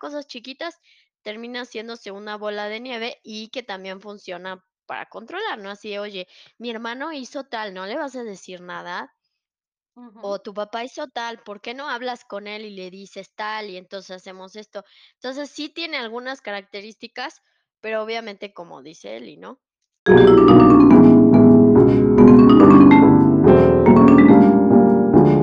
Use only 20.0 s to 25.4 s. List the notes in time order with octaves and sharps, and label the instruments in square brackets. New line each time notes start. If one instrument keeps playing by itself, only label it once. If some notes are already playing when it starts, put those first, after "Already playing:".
[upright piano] C2 B2 F#3 A#3 [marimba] G#4
[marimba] G4
E4
D4
[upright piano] C2 B2 F#3 A#3 [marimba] D#4
[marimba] D4
C#4
C4
[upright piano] A2 E3 G#3 [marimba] B3
[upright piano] A2 E3 G#3 [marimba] B3
[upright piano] C#2 B2 G#3
[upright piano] C#2 B2 G#3 [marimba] B3
[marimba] C4
C#4
D#4
[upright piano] G2 D3 G3 B3 E4 [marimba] D4
[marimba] C#4
C4
A3
[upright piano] G2 D3 G3 B3 E4
E2 B2 F#3 A3 C4
[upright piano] E2 B2 F#3 A3 C4 [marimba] A#3
[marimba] C#4
D4
G#3
[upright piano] A#2 G3 A#3 [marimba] A3
[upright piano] A#2 G3 A#3
D2 D3 F3 G#3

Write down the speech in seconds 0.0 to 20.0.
cosas chiquitas, termina haciéndose una bola de nieve y que también funciona para controlar, ¿no? Así, oye, mi hermano hizo tal, ¿no le vas a decir nada? O tu papá hizo tal, ¿por qué no hablas con él y le dices tal? Y entonces hacemos esto. Entonces, sí tiene algunas características, pero obviamente, como dice Eli, ¿no?